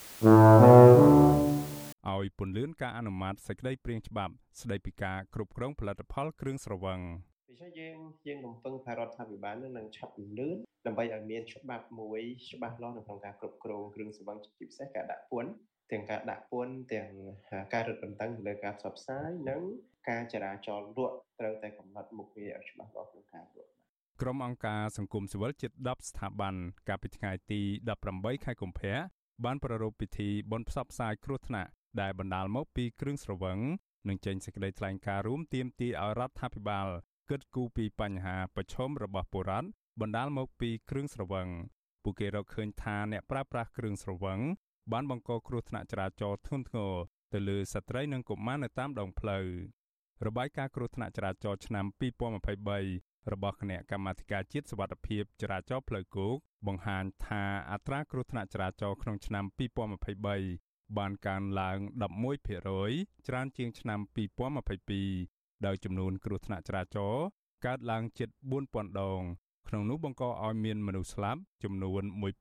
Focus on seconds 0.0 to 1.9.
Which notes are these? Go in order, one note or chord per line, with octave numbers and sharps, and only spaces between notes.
A2
B2
D2 D3